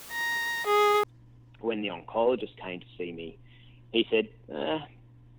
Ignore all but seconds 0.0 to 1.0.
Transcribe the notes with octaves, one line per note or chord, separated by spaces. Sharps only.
A#5
G#4